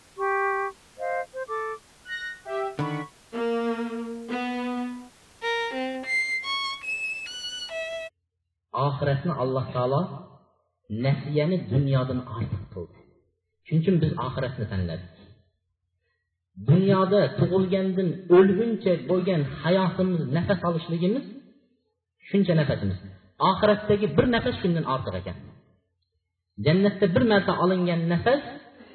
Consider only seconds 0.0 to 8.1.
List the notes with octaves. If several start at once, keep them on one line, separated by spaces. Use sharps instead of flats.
G4 C#6
C5 D#5 F5
C5
A4 D6
F#6 A#6
G4 E5
D3 D#3 B5 C#6
A#3
B3
A#4
C4
C7
C#6
E7
F#6
E5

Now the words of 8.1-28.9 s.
oxiratni alloh taolo nasiyani dunyodan ortiq qildi. Shuning uchun biz oxiratni tanladik. Dunyoda tug'ilgandan o'lguncha bo'lgan hayotimiz nafas olishligimiz shuncha nafasimiz. Oxiratdagi bir nafas shundan ortiq ekan. Jannatda bir marta olingan nafas